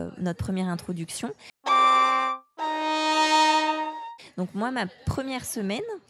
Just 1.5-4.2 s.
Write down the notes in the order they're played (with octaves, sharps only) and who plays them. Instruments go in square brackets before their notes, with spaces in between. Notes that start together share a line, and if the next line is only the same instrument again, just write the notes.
[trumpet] C4 [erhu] D6
[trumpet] D#4 [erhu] A#5